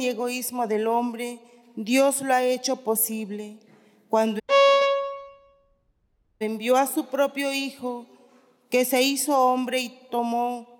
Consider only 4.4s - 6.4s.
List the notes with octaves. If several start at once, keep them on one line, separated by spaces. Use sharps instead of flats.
C#5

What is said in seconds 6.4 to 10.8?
envió a su propio Hijo, que se hizo hombre y tomó